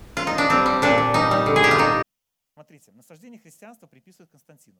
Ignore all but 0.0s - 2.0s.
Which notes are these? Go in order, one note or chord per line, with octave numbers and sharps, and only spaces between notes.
F4
D#4
D4
G3 C4
G3
A#2 D4
A#2
G3 D#4
G3
D3
G#4
G3 G4
F4
G3 D#4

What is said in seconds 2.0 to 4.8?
Смотрите, насаждение христианства приписывают Константину.